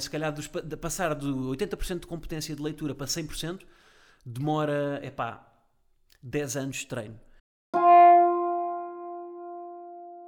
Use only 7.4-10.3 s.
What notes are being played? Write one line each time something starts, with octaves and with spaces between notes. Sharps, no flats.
F4 G#5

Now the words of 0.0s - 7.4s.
Se calhar dos, de passar de 80% de competência de leitura para 100% demora, é pá, 10 anos de treino.